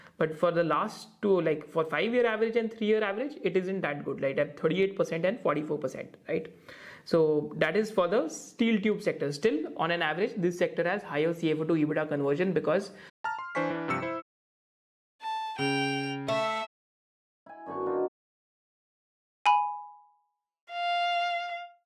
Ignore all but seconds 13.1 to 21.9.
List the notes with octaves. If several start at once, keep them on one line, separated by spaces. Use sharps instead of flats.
A5 A#5 F6
C6
E3 D4 C5 G#5 C#6 B6
E3 D4
G2 C3 F3 E6 C#7
E4 C5
A5
C#3 G5 F7
A3 E5 E6
E4 G#5
F#2 D3 B3 C#6
D4 D#4 F4 F#4
G#5 B5
F5